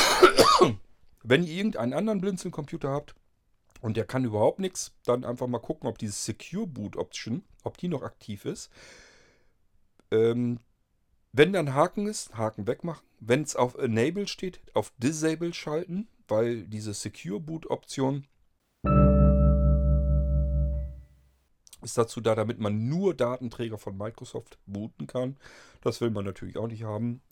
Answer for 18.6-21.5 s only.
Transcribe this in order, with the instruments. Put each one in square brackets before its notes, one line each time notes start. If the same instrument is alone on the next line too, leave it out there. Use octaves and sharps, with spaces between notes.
[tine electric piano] C2 D3 D5 E6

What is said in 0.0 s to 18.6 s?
Wenn ihr irgendeinen anderen Blinzeln-Computer habt, und der kann überhaupt nichts, dann einfach mal gucken, ob diese Secure Boot Option, ob die noch aktiv ist. Ähm, wenn dann Haken ist, Haken wegmachen. Wenn es auf Enable steht, auf Disable schalten, weil diese Secure Boot Option